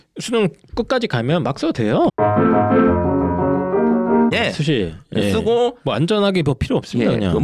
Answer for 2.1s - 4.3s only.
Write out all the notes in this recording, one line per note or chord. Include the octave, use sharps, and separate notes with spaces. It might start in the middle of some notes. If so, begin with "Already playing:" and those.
G#2
F3 A3 C4
G#2
F3 A3 C4
F2
C#3 F#3
F2
C#3 F#3
F#3
A#3 D#4 G4
F#3
A#3 D#4 G4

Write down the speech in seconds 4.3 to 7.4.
예. 수시. 쓰고 뭐 안전하게 뭐 필요 없습니다. 예. 그냥.